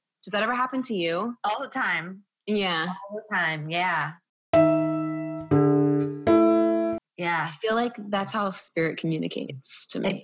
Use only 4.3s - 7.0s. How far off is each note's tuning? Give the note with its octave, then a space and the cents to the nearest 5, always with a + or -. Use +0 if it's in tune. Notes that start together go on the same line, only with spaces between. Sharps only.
D#3 +10 E5 +0
D3 +0 G#4 -45
A3 +0 E4 +20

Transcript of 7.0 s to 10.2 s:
Yeah. I feel like that's how spirit communicates to me.